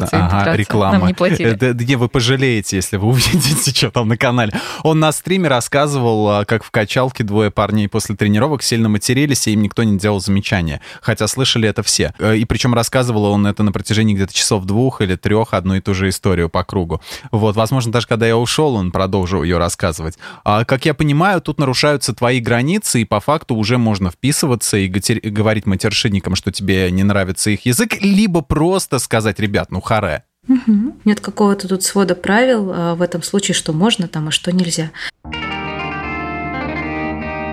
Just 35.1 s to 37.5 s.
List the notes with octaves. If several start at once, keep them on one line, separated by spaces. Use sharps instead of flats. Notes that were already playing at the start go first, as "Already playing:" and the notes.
D#2
A#4
G3 A4
G4 A#4
D3 D#4
D3 F4
G4
D#2 F4 A4
G3
D3
C4
D#2 D4
D#4
F4
A#3 D#4 G4
D2
D2 D#4 G4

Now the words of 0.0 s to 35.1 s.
Интеграция, ага, интеграция. реклама. Нам не платили. Да, да, вы пожалеете, если вы увидите, что там на канале. Он на стриме рассказывал, э, как в качалке двое парней после тренировок сильно матерились, и им никто не делал замечания. Хотя слышали это все. Э, и причем рассказывал он это на протяжении где-то часов двух или трех, одну и ту же историю по кругу. Вот, возможно, даже когда я ушел, он продолжил ее рассказывать. А, как я понимаю, тут нарушаются твои границы, и по факту уже можно вписываться и говорить матершинникам, что тебе не нравится их язык, либо просто сказать, ребят, ну харе. Угу. Нет какого-то тут свода правил а, в этом случае, что можно там, а что нельзя.